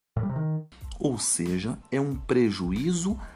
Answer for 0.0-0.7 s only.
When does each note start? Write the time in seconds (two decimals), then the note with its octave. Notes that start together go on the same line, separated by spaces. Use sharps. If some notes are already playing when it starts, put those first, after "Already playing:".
0.17 A2
0.23 G3
0.29 C3
0.36 D#3